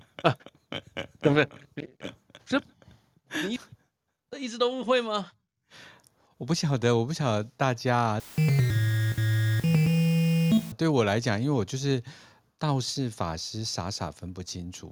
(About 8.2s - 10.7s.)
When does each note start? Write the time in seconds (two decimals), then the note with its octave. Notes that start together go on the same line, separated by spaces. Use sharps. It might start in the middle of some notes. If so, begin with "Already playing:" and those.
8.38 D#3
8.48 C#3
8.59 B2
8.70 A2
9.17 A2
9.64 E3
9.75 D#3
9.86 E3
10.52 A3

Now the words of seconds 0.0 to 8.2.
对不对？你这你一直都误会吗？我不晓得，我不晓得大家啊。